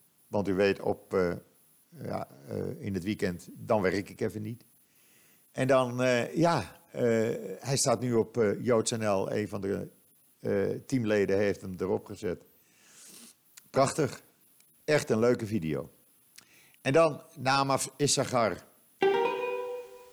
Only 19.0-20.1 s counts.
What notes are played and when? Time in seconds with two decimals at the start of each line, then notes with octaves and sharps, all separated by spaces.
19.02 G4
19.14 A#4
19.25 B4